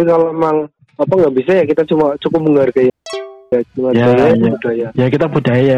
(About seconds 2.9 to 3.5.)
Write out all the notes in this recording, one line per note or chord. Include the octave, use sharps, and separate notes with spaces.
G4 E5 C#6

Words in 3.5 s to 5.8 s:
ya, menghargai ya. budaya. Ya kita budaya